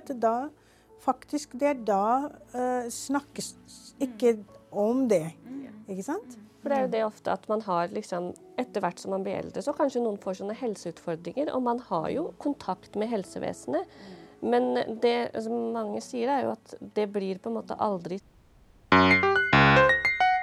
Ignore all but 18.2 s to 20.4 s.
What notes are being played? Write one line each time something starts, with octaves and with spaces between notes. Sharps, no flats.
F#2
C7
G4
F#6
C#2
C5
A#6
C7
F#5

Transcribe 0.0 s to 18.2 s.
at da faktisk det er da uh, snakkes ikke om det. Ikke sant? For det er jo det ofte at man har liksom Etter hvert som man blir eldre, så kanskje noen får sånne helseutfordringer. Og man har jo kontakt med helsevesenet. Men det som mange sier, er jo at det blir på en måte aldri